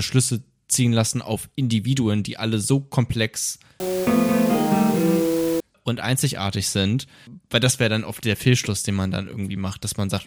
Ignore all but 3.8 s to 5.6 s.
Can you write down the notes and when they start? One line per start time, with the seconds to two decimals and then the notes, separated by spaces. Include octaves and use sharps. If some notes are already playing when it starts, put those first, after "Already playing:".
Already playing: F#3
4.07 F3 A3 B3
4.29 A3 B3
4.50 D#3 G#3 A#3
4.72 G3 A3
4.94 E3 F3 G3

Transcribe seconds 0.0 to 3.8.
Schlüsse ziehen lassen auf Individuen, die alle so komplex